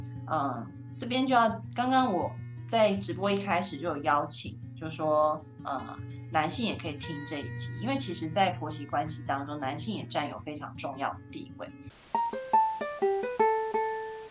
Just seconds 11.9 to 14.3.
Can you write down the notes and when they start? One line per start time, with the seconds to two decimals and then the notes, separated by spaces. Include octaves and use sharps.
12.15 A#5
12.33 C5
12.53 A5
12.81 D5
13.02 G4
13.23 B4
13.39 A4
13.74 A4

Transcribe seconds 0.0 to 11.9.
嗯，这边就要刚刚我在直播一开始就有邀请，就说，呃，男性也可以听这一集，因为其实，在婆媳关系当中，男性也占有非常重要的地位。